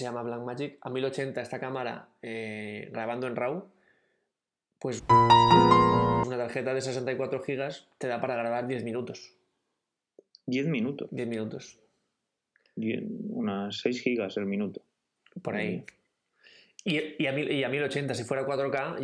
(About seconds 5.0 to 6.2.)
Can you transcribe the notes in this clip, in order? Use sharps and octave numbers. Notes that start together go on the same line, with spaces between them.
A#2 B5
A#5
F3 G#3 B3 A#5
C6
A#2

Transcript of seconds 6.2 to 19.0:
una tarjeta de 64 GB te da para grabar 10 minutos. 10 minutos. 10 minutos. unas 6 GB el minuto. Por ahí. Y, a, 1080, si fuera 4K,